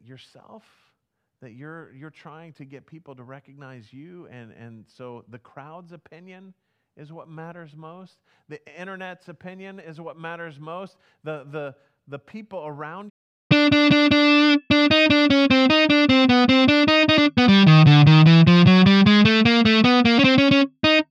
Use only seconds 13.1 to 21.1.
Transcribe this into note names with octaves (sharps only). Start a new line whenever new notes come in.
D4
D4
D4
D4
D4
D#4
D4
C#4
C4
D#4
D4
C4
B3
C4
D4
D#4
D#4
D4
B3
G3
D#3
D3
D#3
E3
F3
F#3
G3
G#3
A3
A#3
A3
B3
A#3
C#4
C4
C#4
C#4
D#4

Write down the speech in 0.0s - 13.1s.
yourself? That you're, you're trying to get people to recognize you, and, and so the crowd's opinion is what matters most. The internet's opinion is what matters most. The, the, the people around